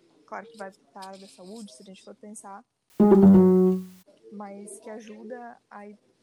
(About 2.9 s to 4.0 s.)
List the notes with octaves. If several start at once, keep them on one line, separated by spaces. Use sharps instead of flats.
G#3
G3
G2
F#3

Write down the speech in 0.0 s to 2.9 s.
Claro que vai para da saúde, se a gente for pensar,